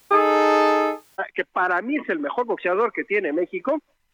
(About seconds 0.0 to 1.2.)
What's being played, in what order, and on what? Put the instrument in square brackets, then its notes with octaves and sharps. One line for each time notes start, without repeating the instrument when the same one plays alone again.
[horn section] D#4 G#4 A4